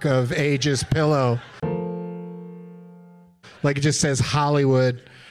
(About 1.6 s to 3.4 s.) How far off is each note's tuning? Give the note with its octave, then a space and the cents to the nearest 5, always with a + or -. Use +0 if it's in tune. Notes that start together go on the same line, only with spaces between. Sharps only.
F3 +0 A3 +0 A#4 +0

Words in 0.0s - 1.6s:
of Ages pillow.